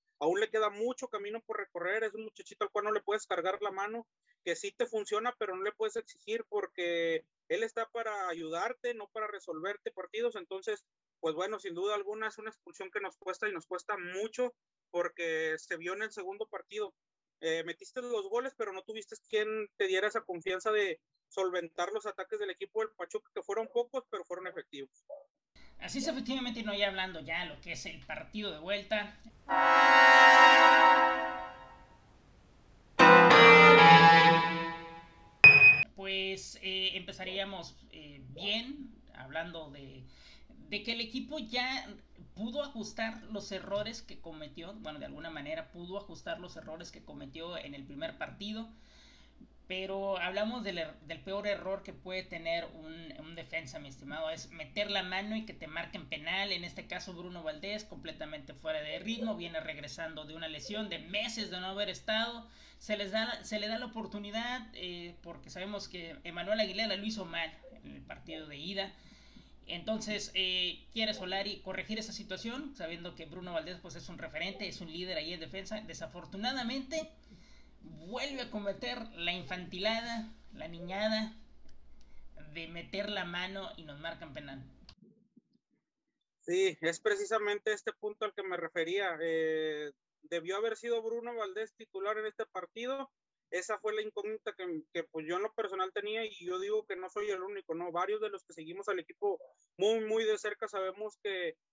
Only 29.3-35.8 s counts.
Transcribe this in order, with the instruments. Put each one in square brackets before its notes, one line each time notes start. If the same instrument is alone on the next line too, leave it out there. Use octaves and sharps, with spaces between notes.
[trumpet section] C4 C#4 E4 F#5 A#5
[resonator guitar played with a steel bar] G#2 F3 C4 [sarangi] B4
[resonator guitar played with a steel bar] F2 [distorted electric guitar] D4 [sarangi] A#4
[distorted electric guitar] E3 [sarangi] G#5
[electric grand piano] D#7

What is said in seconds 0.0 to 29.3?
aún le queda mucho camino por recorrer, es un muchachito al cual no le puedes cargar la mano, que sí te funciona, pero no le puedes exigir porque él está para ayudarte, no para resolverte partidos. Entonces, pues bueno, sin duda alguna es una expulsión que nos cuesta y nos cuesta mucho porque se vio en el segundo partido. Eh, metiste los goles, pero no tuviste quien te diera esa confianza de, solventar los ataques del equipo del Pachuca, que fueron pocos, pero fueron efectivos. Así es, efectivamente, y no ya hablando ya lo que es el partido de vuelta,